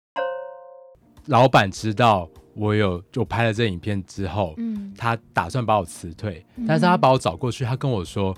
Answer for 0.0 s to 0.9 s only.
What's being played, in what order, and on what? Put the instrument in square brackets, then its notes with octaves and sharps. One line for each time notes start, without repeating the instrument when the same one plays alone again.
[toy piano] C5 C#5 F5 A#5 C6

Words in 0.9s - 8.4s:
老板知道我有就拍了这影片之后，嗯，他打算把我辞退，但是他把我找过去，他跟我说：“